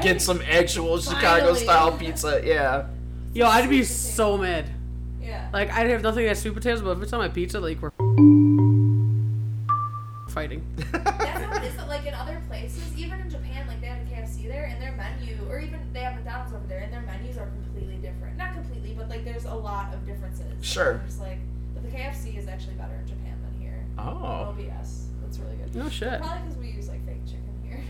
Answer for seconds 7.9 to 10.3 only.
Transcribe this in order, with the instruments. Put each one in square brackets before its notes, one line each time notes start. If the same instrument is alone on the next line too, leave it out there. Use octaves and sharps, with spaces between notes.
[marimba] A2
D4
A2
D6